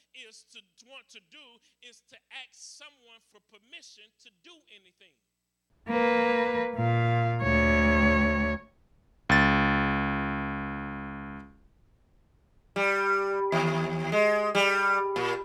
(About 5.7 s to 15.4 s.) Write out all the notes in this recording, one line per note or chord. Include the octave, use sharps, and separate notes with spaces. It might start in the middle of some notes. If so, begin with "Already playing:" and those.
A#3 B4
A#2 F5
D2 C#5
C#2 A6
G3
D#2
G#3
G3
A#2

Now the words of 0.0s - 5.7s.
is to want to do is to ask someone for permission to do anything.